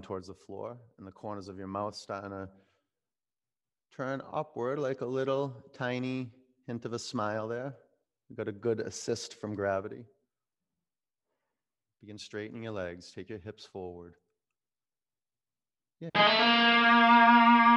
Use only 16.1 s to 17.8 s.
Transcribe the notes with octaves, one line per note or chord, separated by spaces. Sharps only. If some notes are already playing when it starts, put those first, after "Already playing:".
G#3
A3
A#3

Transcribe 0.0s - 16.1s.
towards the floor and the corners of your mouth starting to turn upward like a little tiny hint of a smile there? You got a good assist from gravity. Begin straightening your legs, take your hips forward. Yeah,